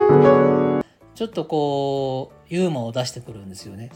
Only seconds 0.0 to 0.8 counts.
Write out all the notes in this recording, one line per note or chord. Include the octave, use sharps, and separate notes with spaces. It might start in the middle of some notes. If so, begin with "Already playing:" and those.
Already playing: F#4 G#4
D3 F#3 B3 D4
C#5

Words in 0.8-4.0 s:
ちょっとこう、ユーモアを出してくるんですよね。